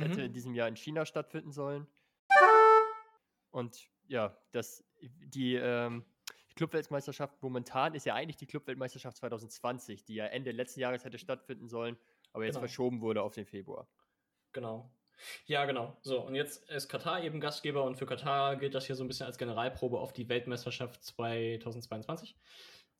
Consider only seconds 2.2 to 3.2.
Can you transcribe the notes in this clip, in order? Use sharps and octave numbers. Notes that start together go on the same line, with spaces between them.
G5
D5
F#4
A4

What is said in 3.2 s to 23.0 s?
Und ja, das, die, ähm, Clubweltmeisterschaft momentan ist ja eigentlich die Clubweltmeisterschaft 2020, die ja Ende letzten Jahres hätte stattfinden sollen, aber jetzt genau. verschoben wurde auf den Februar. Genau. Ja, genau. So, und jetzt ist Katar eben Gastgeber und für Katar gilt das hier so ein bisschen als Generalprobe auf die Weltmeisterschaft 2022.